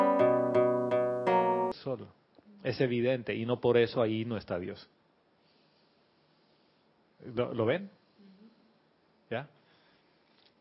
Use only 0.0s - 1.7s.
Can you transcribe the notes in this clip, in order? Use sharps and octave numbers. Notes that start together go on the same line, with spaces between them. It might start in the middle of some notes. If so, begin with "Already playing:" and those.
Already playing: G3 B3 C#4
B2
B2
B2
F#3 A#3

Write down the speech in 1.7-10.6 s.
sol es evidente y no por eso ahí no está Dios. ¿Lo, lo ven? ¿Ya?